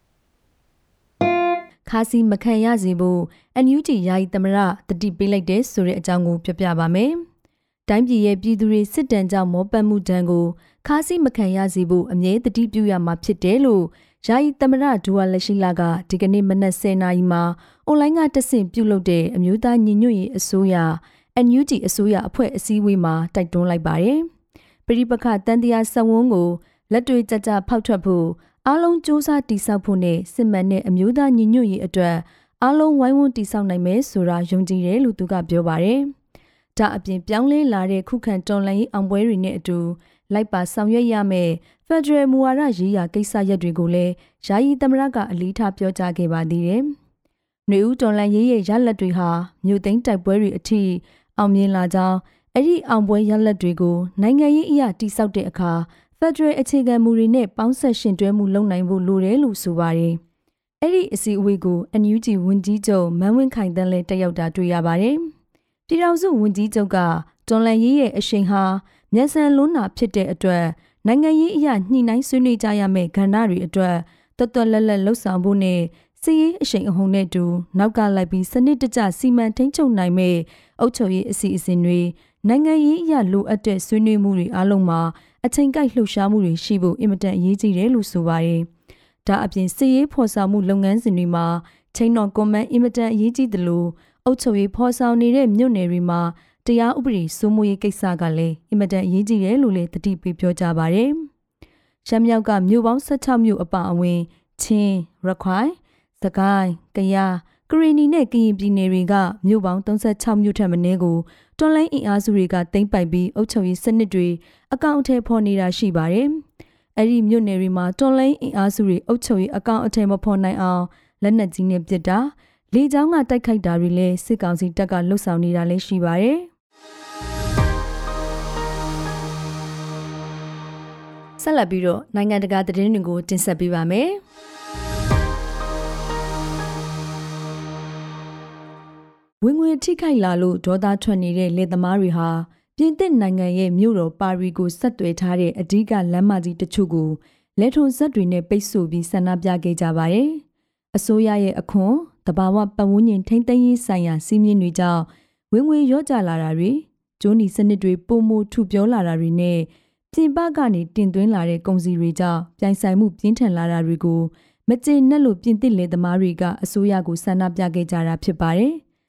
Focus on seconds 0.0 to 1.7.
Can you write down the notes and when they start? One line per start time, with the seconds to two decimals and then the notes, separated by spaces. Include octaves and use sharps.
1.21 F4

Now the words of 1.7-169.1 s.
ခါစီမခံရစေဖို့ NUG ယာယီသမရ တတိပေးလိုက်တဲ့ဆိုတဲ့အကြောင်းကိုပြောပြပါမယ်။တိုင်းပြည်ရဲ့ပြည်သူတွေစစ်တမ်းကြောင့်မောပတ်မှုဒဏ်ကိုခါစီမခံရစေဖို့အမြဲတတိပြုရမှာဖြစ်တယ်လို့ ယာယီသမရဒူဝါလက်ရှိလာကဒီကနေ့မနက်10:00နာရီမှာ အွန်လိုင်းကတဆင့်ပြုလုပ်တဲ့အမျိုးသားညီညွတ်ရေးအစိုးရ NUG အစိုးရအဖွဲ့အစည်းအဝေးမှာတိုက်တွန်းလိုက်ပါတယ်။ ပြည်ပခတန်တရားစဝန်းကိုလက်တွေကြကြဖောက်ထွက်ဖို့ အားလုံးစ조사တိဆောက်ဖို့နဲ့စစ်မှန်တဲ့အမျိုးသားညီညွတ်ရေးအတွက် အားလုံးဝိုင်းဝန်းတိဆောက်နိုင်မယ်ဆိုတာယုံကြည်တယ်လို့သူကပြောပါတယ်။ဒါအပြင်ပြောင်းလဲလာတဲ့ခုခံတော်လှန်ရေးအောင်ပွဲတွေနဲ့အတူလိုက်ပါဆောင်ရွက်ရမယ်ဖက်ဒရယ်မူဝါဒရေးရာကိစ္စရပ်တွေကိုလည်းယာယီသမရကအလေးထားပြောကြားခဲ့ပါသေးတယ်။နှွေဦးတော်လှန်ရေးရဲ့ရလက်တွေဟာမြို့သိမ်းတိုက်ပွဲတွေအထိအောင်မြင်လာကြောင်းအဲ့ဒီအောင်ပွဲရလက်တွေကိုနိုင်ငံရေးအရာတိစောက်တဲ့အခါဖက်ဒရယ်အခြေခံမူတွေနဲ့ပေါင်းဆက်ရှင်တွဲမှုလုပ်နိုင်ဖို့လိုတယ်လို့ဆိုပါတယ်။ အဲ့ဒီအစည်းအဝေးကို NUG ဝန်ကြီးချုပ်မန်းဝင်းခိုင်တန်းလည်းတက်ရောက်တာတွေ့ရပါတယ်။ ပြည်ထောင်စုဝန်ကြီးချုပ်ကတွန်လန်ရေးရဲ့အရှိန်ဟာမျက်စံလွန်းနာဖြစ်တဲ့အတွက်နိုင်ငံရေးအရာညှိနှိုင်းဆွေးနွေးကြရမယ့်ကဏ္ဍတွေအတွက်တွတ်တွတ်လက်လက်လှုပ်ဆောင်ဖို့နဲ့စီးရေးအရှိန်အဟုန်နဲ့တူနောက်ကလိုက်ပြီးစနစ်တကျစီမံထိန်းချုပ်နိုင်မယ့်အုပ်ချုပ်ရေးအစီအစဉ်တွေနိုင်ငံရေးအရာလိုအပ်တဲ့ဆွေးနွေးမှုတွေအားလုံးမှာအချိန်ကိုက်လှုပ်ရှားမှုတွေရှိဖို့အင်မတန်အရေးကြီးတယ်လို့ဆိုပါတယ်။ဒါအပြင်စီးရေးဖော်ဆောင်မှုလုပ်ငန်းစဉ်တွေမှာချိန်တော်ကွန်မန်အင်မတန်အရေးကြီးတယ်လို့အုပ်ချုပ်ရေးဖော်ဆောင်နေတဲ့မြို့နယ်တွေမှာတရားဥပဒေစိုးမိုးရေးကိစ္စကလည်းအင်မတန်အရေးကြီးတယ်လို့လည်းတတိပေးပြောကြပါတယ်။ ရှမ်းမြောက်ကမြို့ပေါင်း16မြို့အပါအဝင် ချင်းရခိုင်စကိုင်းကယားကရီနီနဲ့ကရင်ပြည်နယ်တွေက မြို့ပေါင်း36မြို့ထက်မနည်းကို တွန်လိုင်းအင်အားစုတွေကတင်ပိုက်ပြီးအုပ်ချုပ်ရေးစနစ်တွေအကောင့်အထည်ဖော်နေတာရှိပါတယ်။အဲ့ဒီမြို့နယ်တွေမှာတွန်လိုင်းအင်အားစုတွေအုပ်ချုပ်ရေးအကောင့်အထည်မဖော်နိုင်အောင်လက်နက်ကြီးနဲ့ပစ်တာလေကြောင်းကတိုက်ခိုက်တာတွေလည်းစစ်ကောင်စီတပ်ကလှုပ်ဆောင်နေတာလည်းရှိပါတယ်။ဆက်လက်ပြီးတော့နိုင်ငံတကာသတင်းတွေကိုတင်ဆက်ပေးပါမယ်။ဝင်ငွေထိခိုက်လာလို့ဒေါသထွက်နေတဲ့လယ်သမားတွေဟာပြင်သစ်နိုင်ငံရဲ့မြို့တော်ပါရီကိုဆက်သွယ်ထားတဲ့အဓိကလမ်းမကြီးတချို့ကိုလက်ထုံဆက်တွေနဲ့ပိတ်ဆို့ပြီးဆန္ဒပြခဲ့ကြပါတယ်။အစိုးရရဲ့အခွန်တဘာဝပတ်ဝန်းကျင်ထိမ့်သိမ်းရေးဆိုင်ရာစီးမြင်တွေကြောင့်ဝင်ငွေရော့ကျလာတာတွေကျိုးနီစနစ်တွေပုံမှုထုပြောလာတာတွေနဲ့ပြင်ပကနေတင်သွင်းလာတဲ့ကုန်စည်တွေကြောင့်ပြိုင်ဆိုင်မှုပြင်းထန်လာတာတွေကိုမကျေနပ်လို့ပြင်သစ်လေသမားတွေကအစိုးရကိုဆန္ဒပြခဲ့ကြတာဖြစ်ပါတယ်။